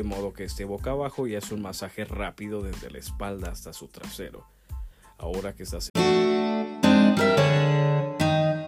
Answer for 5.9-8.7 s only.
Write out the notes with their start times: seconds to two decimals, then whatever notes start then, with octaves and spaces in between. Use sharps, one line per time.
5.95 A3 D4 F#4
6.83 G#3 C4 D4 D#4
7.17 G3 A#4 E5
7.37 D3 D4 G#4 C#5
8.20 D#3 D#4